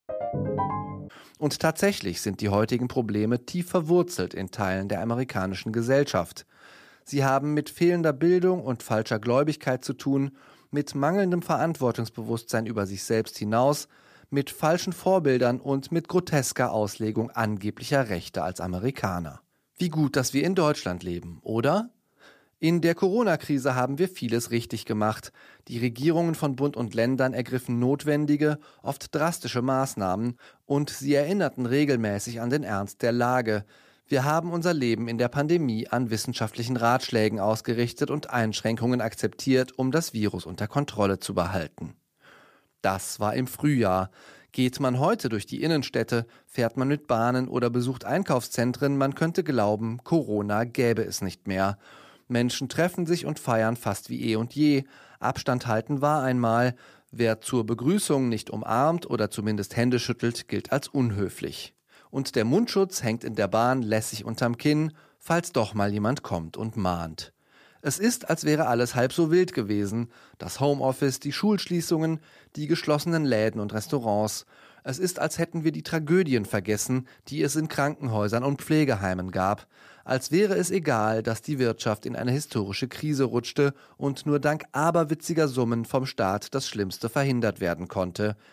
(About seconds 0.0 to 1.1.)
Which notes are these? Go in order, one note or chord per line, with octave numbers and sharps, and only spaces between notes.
C5 D#5
D5 F5
G#1 G2 D3 B4
G#4 C5
G5 B5
G#5 C6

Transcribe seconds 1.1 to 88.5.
Und tatsächlich sind die heutigen Probleme tief verwurzelt in Teilen der amerikanischen Gesellschaft. Sie haben mit fehlender Bildung und falscher Gläubigkeit zu tun, mit mangelndem Verantwortungsbewusstsein über sich selbst hinaus, mit falschen Vorbildern und mit grotesker Auslegung angeblicher Rechte als Amerikaner. Wie gut, dass wir in Deutschland leben, oder? In der Corona-Krise haben wir vieles richtig gemacht. Die Regierungen von Bund und Ländern ergriffen notwendige, oft drastische Maßnahmen und sie erinnerten regelmäßig an den Ernst der Lage. Wir haben unser Leben in der Pandemie an wissenschaftlichen Ratschlägen ausgerichtet und Einschränkungen akzeptiert, um das Virus unter Kontrolle zu behalten. Das war im Frühjahr. Geht man heute durch die Innenstädte, fährt man mit Bahnen oder besucht Einkaufszentren, man könnte glauben, Corona gäbe es nicht mehr. Menschen treffen sich und feiern fast wie eh und je. Abstand halten war einmal. Wer zur Begrüßung nicht umarmt oder zumindest Hände schüttelt, gilt als unhöflich. Und der Mundschutz hängt in der Bahn lässig unterm Kinn, falls doch mal jemand kommt und mahnt. Es ist, als wäre alles halb so wild gewesen. Das Homeoffice, die Schulschließungen, die geschlossenen Läden und Restaurants. Es ist, als hätten wir die Tragödien vergessen, die es in Krankenhäusern und Pflegeheimen gab. Als wäre es egal, dass die Wirtschaft in eine historische Krise rutschte und nur dank aberwitziger Summen vom Staat das Schlimmste verhindert werden konnte.